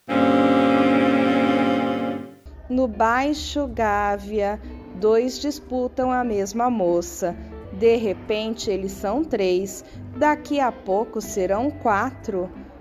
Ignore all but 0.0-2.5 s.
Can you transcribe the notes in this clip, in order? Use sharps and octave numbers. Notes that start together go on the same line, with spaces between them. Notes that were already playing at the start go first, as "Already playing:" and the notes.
G2 A#2 D3 C4 C#4